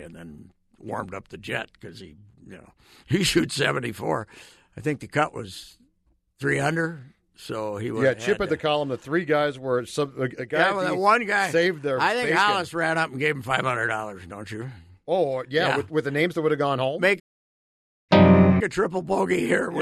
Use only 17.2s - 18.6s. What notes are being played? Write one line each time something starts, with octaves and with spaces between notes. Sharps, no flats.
F#2 C3 F3 G3 D#4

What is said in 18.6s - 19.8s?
a triple bogey here, will